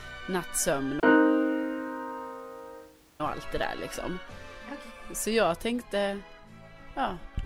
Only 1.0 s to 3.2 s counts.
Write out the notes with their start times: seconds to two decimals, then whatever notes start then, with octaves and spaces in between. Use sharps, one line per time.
1.03 C4 D#4 A#4 F#6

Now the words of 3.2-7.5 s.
och allt det där liksom. Så jag tänkte, ja,